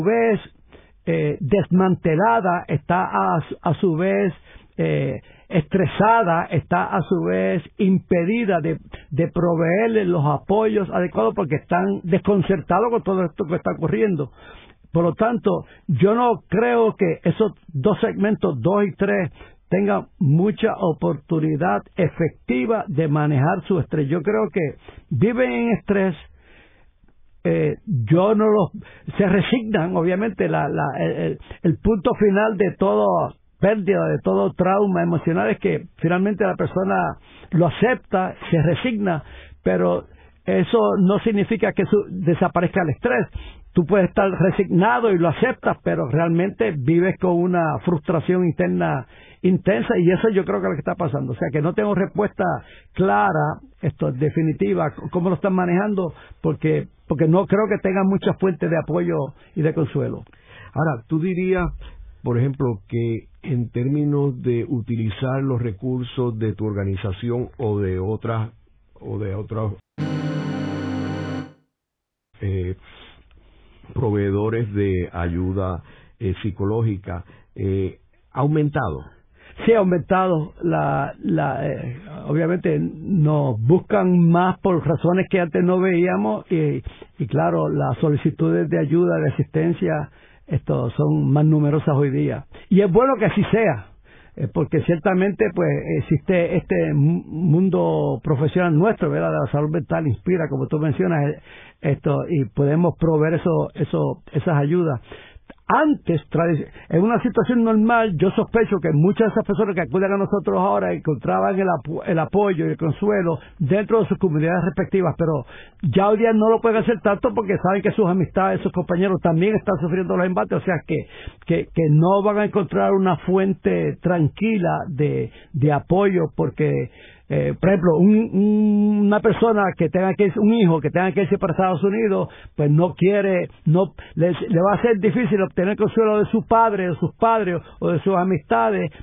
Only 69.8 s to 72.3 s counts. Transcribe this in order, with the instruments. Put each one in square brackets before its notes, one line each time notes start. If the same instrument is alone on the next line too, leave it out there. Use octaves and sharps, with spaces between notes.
[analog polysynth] G2 D3 D#3 C4 F#6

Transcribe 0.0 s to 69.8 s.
vez eh, desmantelada, está a, su vez estresada, está a su vez impedida de, de proveerles los apoyos adecuados porque están desconcertados con todo esto que está ocurriendo. Por lo tanto, yo no creo que esos dos segmentos, dos y tres, tengan mucha oportunidad efectiva de manejar su estrés. Yo creo que viven en estrés, eh, yo no los, se resignan, obviamente, la, la, el, el, punto final de todo pérdida, de todo trauma emocional es que finalmente la persona lo acepta, se resigna, pero eso no significa que su, desaparezca el estrés tú puedes estar resignado y lo aceptas, pero realmente vives con una frustración interna intensa y eso yo creo que es lo que está pasando. O sea, que no tengo respuesta clara, esto definitiva, cómo lo están manejando, porque, porque no creo que tengan muchas fuentes de apoyo y de consuelo. Ahora, tú dirías, por ejemplo, que en términos de utilizar los recursos de tu organización o de otras o de otros